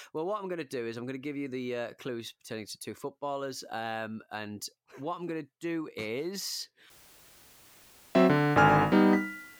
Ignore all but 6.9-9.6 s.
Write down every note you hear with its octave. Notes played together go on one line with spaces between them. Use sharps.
F#3 C4 E5
D3
G#1 D3 G#5 F6
G3 B3 D#4
B6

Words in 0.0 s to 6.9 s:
Well, what I'm going to do is I'm going to give you the uh, clues pertaining to two footballers, um, and what I'm going to do is